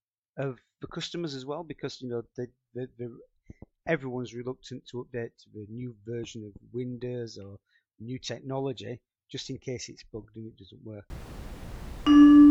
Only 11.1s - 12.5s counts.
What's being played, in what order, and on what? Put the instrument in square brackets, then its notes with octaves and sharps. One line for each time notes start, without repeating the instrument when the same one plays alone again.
[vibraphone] D4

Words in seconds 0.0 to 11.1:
of the customers as well, because you know the, the, the everyone's reluctant to update to the new version of Windows or new technology just in case it's bugged and it doesn't work.